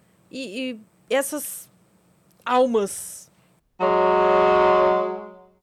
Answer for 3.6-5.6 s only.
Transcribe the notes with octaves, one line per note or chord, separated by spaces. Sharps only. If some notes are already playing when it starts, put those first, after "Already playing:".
F#3 G#3 C#5